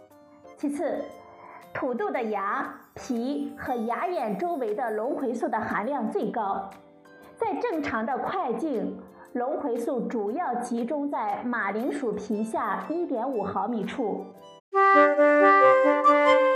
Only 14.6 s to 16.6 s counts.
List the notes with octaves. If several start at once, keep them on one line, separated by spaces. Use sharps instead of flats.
G4
D4
D4
G4
C5
D4
D4 D6
C5 C6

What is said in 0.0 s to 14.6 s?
其次，土豆的芽、皮和芽眼周围的龙葵素的含量最高。在正常的块茎，龙葵素主要集中在马铃薯皮下1.5毫米处，